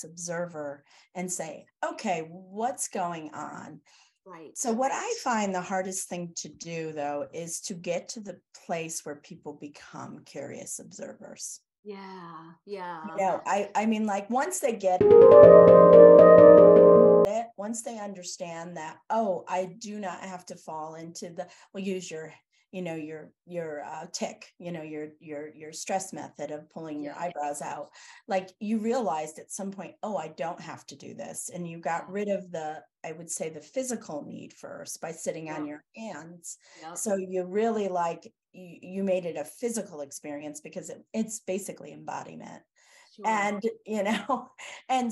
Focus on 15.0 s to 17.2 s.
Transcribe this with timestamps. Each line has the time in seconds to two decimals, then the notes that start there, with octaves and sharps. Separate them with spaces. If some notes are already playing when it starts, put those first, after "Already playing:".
15.01 G#4
15.11 A#4
15.22 C5
15.32 D5
15.43 F3 C5 D#5
15.62 F3
15.68 C5 D#5
15.80 D#4
15.93 A#4 D5
16.00 D#4
16.18 F3 C5 D#5
16.38 D#4 A#4 D5
16.57 F3 G#4 C5
16.76 A#3 G#4 C5
16.95 A#3